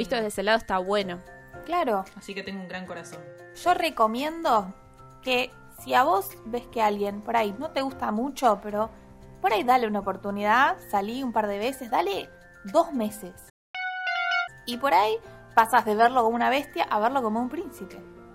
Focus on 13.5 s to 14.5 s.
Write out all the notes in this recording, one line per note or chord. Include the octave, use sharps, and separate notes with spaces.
F#5
F5
F#5
F#5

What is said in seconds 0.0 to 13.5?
Visto desde ese lado está bueno. Claro. Así que tengo un gran corazón. Yo recomiendo que si a vos ves que alguien por ahí no te gusta mucho, pero por ahí dale una oportunidad, salí un par de veces, dale dos meses.